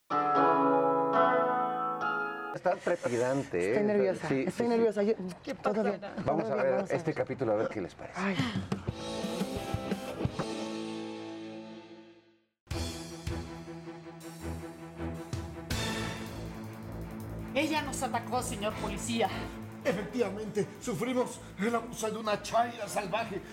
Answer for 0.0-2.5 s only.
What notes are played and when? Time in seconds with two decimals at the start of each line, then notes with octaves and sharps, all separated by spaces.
0.10 D3 G#4 A4 D5
0.35 C#3 E3 C#4 B4
1.13 A3 B3 A4
2.01 G#4 F5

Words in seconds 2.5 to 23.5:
Está trepidante. ¿eh? Estoy nerviosa, Sí, estoy sí, nerviosa. Todo bien. Vamos a bien, ver vamos a este capítulo, a ver qué les parece. Ay. Ella nos atacó, señor policía. Efectivamente, sufrimos el abuso de una chaira salvaje.